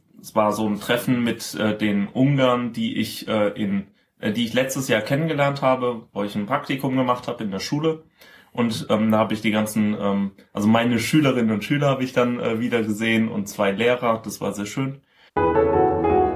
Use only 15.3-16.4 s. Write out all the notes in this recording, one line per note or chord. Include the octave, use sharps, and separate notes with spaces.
E2 G#4 B4
C#3 A4 C#5
E2 F#4 A4
E2
G#4
C#2 F#4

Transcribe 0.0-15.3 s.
es war so ein Treffen mit äh, den Ungarn, die ich äh, in, äh, die ich letztes Jahr kennengelernt habe, wo ich ein Praktikum gemacht habe in der Schule. Und ähm, da habe ich die ganzen, ähm, also meine Schülerinnen und Schüler habe ich dann äh, wieder gesehen und zwei Lehrer, das war sehr schön.